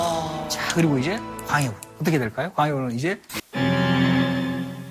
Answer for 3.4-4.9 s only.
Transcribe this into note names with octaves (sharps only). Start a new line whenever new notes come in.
F2 C3 F#3 C4 C#4 A6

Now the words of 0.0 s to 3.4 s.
자, 그리고 이제 광해군. 어떻게 될까요? 광해군은 이제